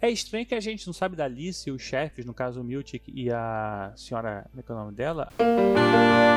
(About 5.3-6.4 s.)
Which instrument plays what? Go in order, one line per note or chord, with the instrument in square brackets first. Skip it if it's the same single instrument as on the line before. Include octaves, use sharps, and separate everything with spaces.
[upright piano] A#3
G3
[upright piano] A#2 [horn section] D4
[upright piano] A#3
A#2